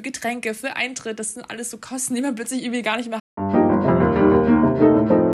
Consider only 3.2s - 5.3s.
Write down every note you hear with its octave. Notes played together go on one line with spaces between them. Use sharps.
G2
F3 A#3 D#4 G4
G1
F2 C3
D#2
D#3 G3
D#2
D#3 A#3
C3
D#3 A3 D#4 A4
A2
F3 C4 D#4 A4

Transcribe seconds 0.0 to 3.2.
Getränke, für Eintritt, das sind alles so Kosten, die man plötzlich irgendwie gar nicht mehr